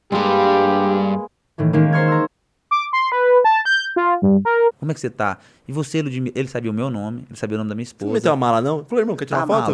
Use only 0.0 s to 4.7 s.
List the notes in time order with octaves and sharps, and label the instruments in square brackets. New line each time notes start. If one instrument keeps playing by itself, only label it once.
[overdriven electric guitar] G2 G3 [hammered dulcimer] G#3 A#3 B4 [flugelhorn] G4
[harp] A2 D#3 E3
D#3 G#3 A#3 C#4
C5 A#5 C6 C#6 F6 G#6
A#5 E6
[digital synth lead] D6
C6
B4
A5
G6
F4
G2
A#4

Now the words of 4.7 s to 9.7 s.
Como é que você tá? E você, Ludmilla? Ele sabia o meu nome, ele sabia o nome da minha Você não esposa. meteu uma mala, não? Falou, irmão, quer tirar Tá uma foto?